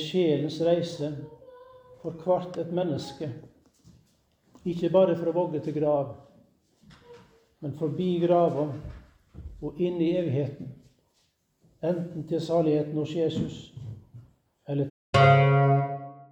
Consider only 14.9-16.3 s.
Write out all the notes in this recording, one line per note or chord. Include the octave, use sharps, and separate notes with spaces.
C#3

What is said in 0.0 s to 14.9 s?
sjelens reise, for hvert et menneske. Ikke bare fra vogge til grav, men forbi grava og inn i evigheten enten til saligheten hos Jesus eller